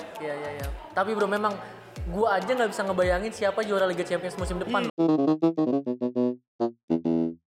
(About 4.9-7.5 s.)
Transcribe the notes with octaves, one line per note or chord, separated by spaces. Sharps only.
E3
D#3
C#3
D#3
E3
D#3
B2
C#3
B2
B2
B2
A#2
E2
E2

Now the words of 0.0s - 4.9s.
Iya iya iya. Tapi bro memang gua aja nggak bisa ngebayangin siapa juara Liga Champions musim depan Ih.